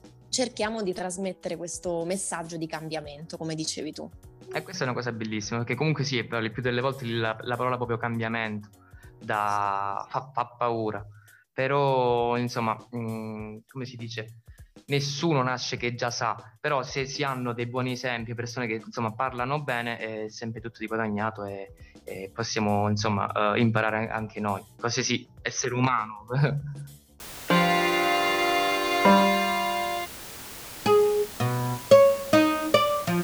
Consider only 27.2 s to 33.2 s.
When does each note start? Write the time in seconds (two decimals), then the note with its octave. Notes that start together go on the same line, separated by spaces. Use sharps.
27.50 F3 D4 F4 G4 F5
29.05 G3
30.86 G#4
31.40 B2
31.91 C#5
32.33 D#4
32.74 D5
33.07 F3